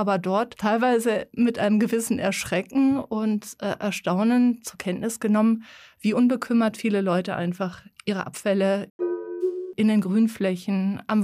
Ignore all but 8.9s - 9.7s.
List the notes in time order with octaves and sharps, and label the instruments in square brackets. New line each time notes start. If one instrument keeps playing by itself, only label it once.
[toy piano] F4 A4 C#5
[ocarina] F#4